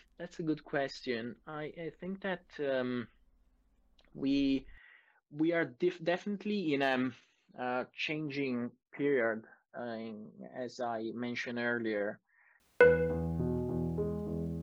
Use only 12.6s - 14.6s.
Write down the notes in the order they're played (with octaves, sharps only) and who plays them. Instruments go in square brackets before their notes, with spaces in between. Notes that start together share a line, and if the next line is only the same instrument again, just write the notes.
[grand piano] E2 [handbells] B4
[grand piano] E2
B2
E2
G#3
E2